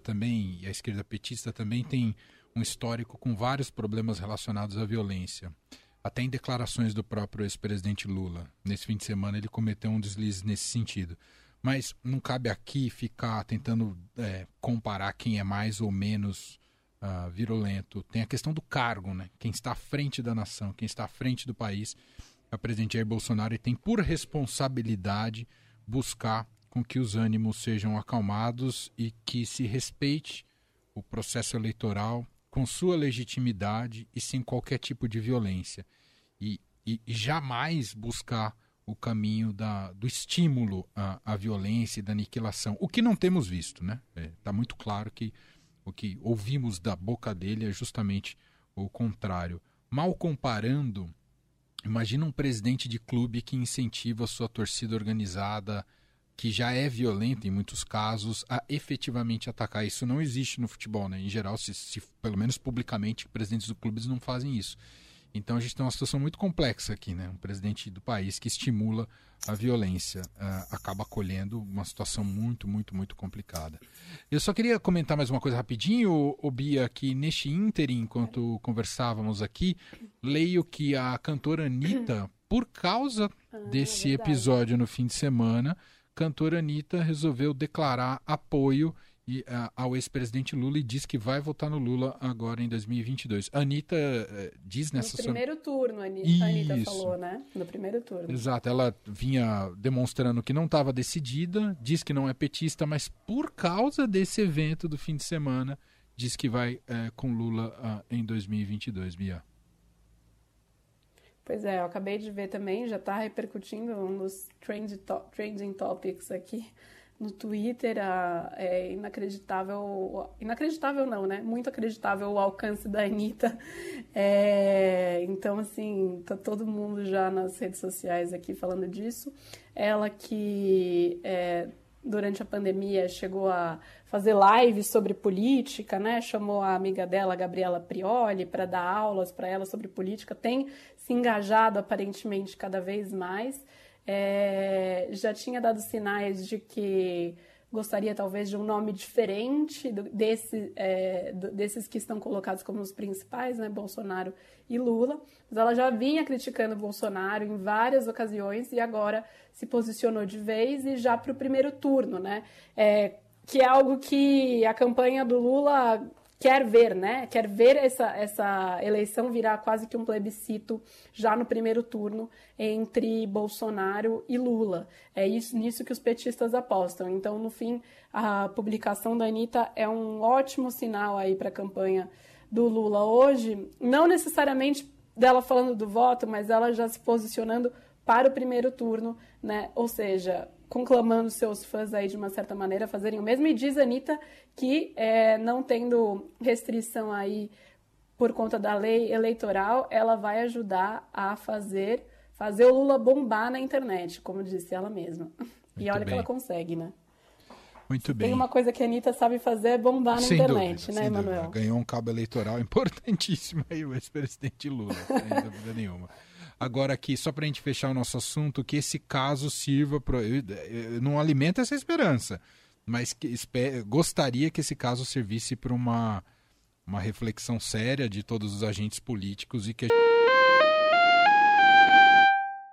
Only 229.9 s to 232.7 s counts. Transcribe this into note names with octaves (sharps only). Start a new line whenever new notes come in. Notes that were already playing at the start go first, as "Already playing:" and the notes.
Already playing: A#4
C5
D#5
F5
G#5
G5
G5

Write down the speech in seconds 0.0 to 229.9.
também, e a esquerda petista também tem um histórico com vários problemas relacionados à violência até em declarações do próprio ex-presidente Lula. Nesse fim de semana ele cometeu um deslize nesse sentido. Mas não cabe aqui ficar tentando é, comparar quem é mais ou menos uh, virulento. Tem a questão do cargo, né? Quem está à frente da nação, quem está à frente do país é o presidente Jair Bolsonaro e tem por responsabilidade buscar com que os ânimos sejam acalmados e que se respeite o processo eleitoral com sua legitimidade e sem qualquer tipo de violência. E, e, jamais buscar o caminho da, do estímulo à, à, violência e da aniquilação. O que não temos visto, né? Está é, tá muito claro que o que ouvimos da boca dele é justamente o contrário. Mal comparando, imagina um presidente de clube que incentiva a sua torcida organizada que já é violenta em muitos casos, a efetivamente atacar. Isso não existe no futebol, né? Em geral, se, se pelo menos publicamente, presidentes dos clubes não fazem isso. Então a gente tem uma situação muito complexa aqui, né? Um presidente do país que estimula a violência uh, acaba acolhendo uma situação muito, muito, muito complicada. Eu só queria comentar mais uma coisa rapidinho, o Bia, que neste ínterim, enquanto conversávamos aqui, leio que a cantora Anitta, por causa ah, desse é episódio no fim de semana, cantora Anitta resolveu declarar apoio e, uh, ao ex-presidente Lula e diz que vai votar no Lula agora em 2022. A Anitta uh, diz nessa... No primeiro sua... turno, a Anitta, a Anitta falou, né? No primeiro turno. Exato, ela vinha demonstrando que não estava decidida, diz que não é petista, mas por causa desse evento do fim de semana, diz que vai uh, com Lula em 2022, Bia. Pois é, eu acabei de ver também, já está repercutindo um dos trend to trending topics aqui no Twitter. A, é inacreditável, inacreditável não, né? Muito acreditável o alcance da Anitta. É, então, assim, tá todo mundo já nas redes sociais aqui falando disso. Ela que é, durante a pandemia chegou a fazer lives sobre política, né? Chamou a amiga dela, Gabriela Prioli, para dar aulas para ela sobre política. Tem se engajado aparentemente cada vez mais. É, já tinha dado sinais de que gostaria talvez de um nome diferente desse, é, desses que estão colocados como os principais, né, Bolsonaro e Lula. Mas ela já vinha criticando Bolsonaro em várias ocasiões e agora se posicionou de vez e já para o primeiro turno, né? É, que é algo que a campanha do Lula quer ver, né? Quer ver essa, essa eleição virar quase que um plebiscito já no primeiro turno entre Bolsonaro e Lula. É isso nisso que os petistas apostam. Então, no fim, a publicação da Anitta é um ótimo sinal aí para a campanha do Lula hoje, não necessariamente dela falando do voto, mas ela já se posicionando para o primeiro turno, né? Ou seja, conclamando seus fãs aí de uma certa maneira a fazerem o mesmo. E diz a Anitta que é, não tendo restrição aí por conta da lei eleitoral, ela vai ajudar a fazer fazer o Lula bombar na internet, como disse ela mesma. Muito e olha bem. que ela consegue, né? Muito bem. Tem uma coisa que a Anitta sabe fazer é bombar na sem internet, dúvida, né, Emanuel? Ganhou um cabo eleitoral importantíssimo aí o ex-presidente Lula, sem dúvida nenhuma. Agora aqui, só para a gente fechar o nosso assunto, que esse caso sirva para... Não alimenta essa esperança, mas que, esper, gostaria que esse caso servisse para uma, uma reflexão séria de todos os agentes políticos e que a